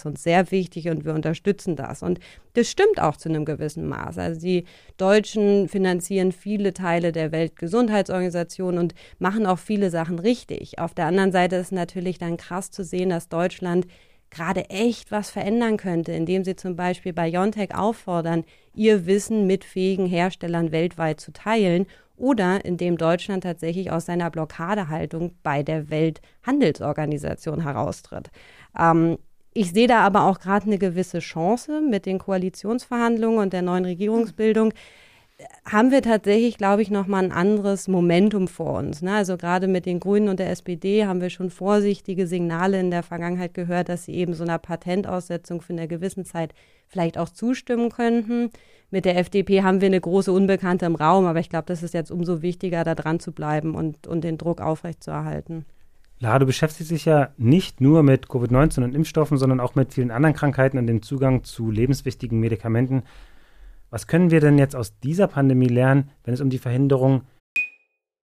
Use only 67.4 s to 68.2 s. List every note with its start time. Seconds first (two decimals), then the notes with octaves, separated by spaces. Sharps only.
67.56 D#7